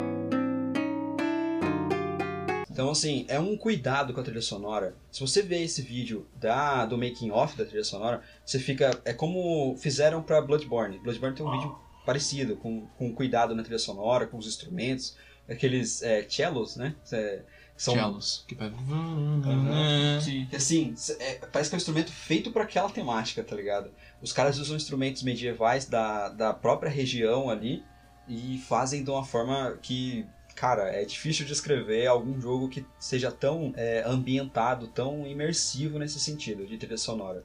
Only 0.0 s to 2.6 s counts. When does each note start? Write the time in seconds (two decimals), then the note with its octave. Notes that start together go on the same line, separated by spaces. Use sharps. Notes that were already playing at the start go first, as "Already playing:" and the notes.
Already playing: G#2 E3 B3 C#4
0.32 C4 D4
0.75 C#4 D#4
1.19 D4 E4
1.61 F#2 D3 D#4 F4
1.90 F4 G4
2.19 F4 G4
2.48 F#4 G#4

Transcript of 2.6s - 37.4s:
Então, assim, é um cuidado com a trilha sonora. Se você vê esse vídeo da, do making off da trilha sonora, você fica. É como fizeram pra Bloodborne. Bloodborne tem um vídeo parecido, com, com cuidado na trilha sonora, com os instrumentos, aqueles é, cellos, né? É, são, Cellos. Que vai... Uhum. Sim. Assim, é, parece que é um instrumento feito para aquela temática, tá ligado? Os caras usam instrumentos medievais da, da própria região ali e fazem de uma forma que, cara, é difícil de escrever algum jogo que seja tão é, ambientado, tão imersivo nesse sentido, de trilha sonora.